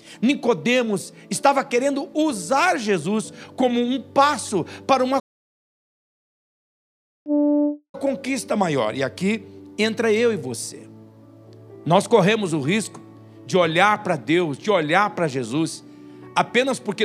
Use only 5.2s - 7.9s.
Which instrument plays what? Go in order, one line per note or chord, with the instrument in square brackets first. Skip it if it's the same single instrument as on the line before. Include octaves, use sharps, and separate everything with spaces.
[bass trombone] D4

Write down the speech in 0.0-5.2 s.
Nicodemos estava querendo usar Jesus como um passo para uma